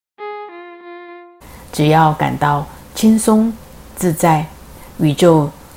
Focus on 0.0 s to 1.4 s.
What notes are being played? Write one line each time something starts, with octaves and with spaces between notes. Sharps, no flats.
G#4
F4
F4